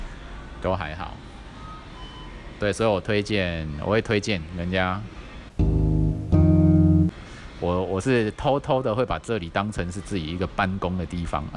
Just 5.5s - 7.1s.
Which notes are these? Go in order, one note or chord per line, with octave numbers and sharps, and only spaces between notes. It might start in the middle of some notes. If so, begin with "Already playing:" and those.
G#1 D#2
F2 D#3